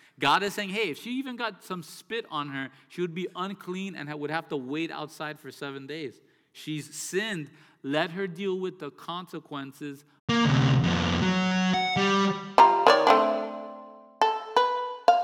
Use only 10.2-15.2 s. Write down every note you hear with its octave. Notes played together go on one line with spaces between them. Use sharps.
A#3
D2 C3
F2 B3
F#3
F#5
G3
G3 F4 A#5
D#3 C#5 D5
A3 C4 D4
A4
B4
F5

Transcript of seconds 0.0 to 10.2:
God is saying, hey, if she even got some spit on her, she would be unclean and would have to wait outside for seven days. She's sinned. Let her deal with the consequences